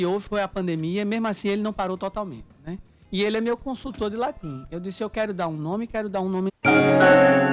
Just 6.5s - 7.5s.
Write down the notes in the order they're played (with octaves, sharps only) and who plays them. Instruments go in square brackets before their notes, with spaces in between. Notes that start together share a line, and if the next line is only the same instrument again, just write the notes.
[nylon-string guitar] C#3 F#3 [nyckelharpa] D#4 G#4 [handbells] F#5 F6 D7
[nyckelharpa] C4 C#5 [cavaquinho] F#4 A4 E5 [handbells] F#6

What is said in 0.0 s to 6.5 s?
houve foi a pandemia, mesmo assim ele não parou totalmente, né? E ele é meu consultor de latim. Eu disse, eu quero dar um nome, quero dar um nome